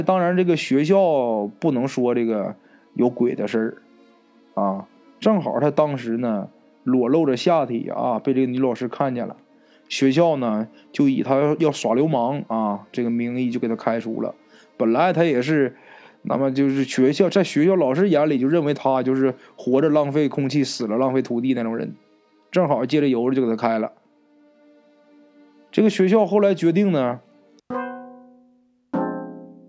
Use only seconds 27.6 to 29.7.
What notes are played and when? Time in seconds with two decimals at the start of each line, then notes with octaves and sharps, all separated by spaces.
27.70 B3 B4 C5
28.94 F3 G#3 B3 C4 D4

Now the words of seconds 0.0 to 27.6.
当然，这个学校不能说这个有鬼的事儿啊。正好他当时呢裸露着下体啊，被这个女老师看见了。学校呢就以他要耍流氓啊这个名义就给他开除了。本来他也是，那么就是学校在学校老师眼里就认为他就是活着浪费空气，死了浪费土地那种人。正好借着油就给他开了。这个学校后来决定呢，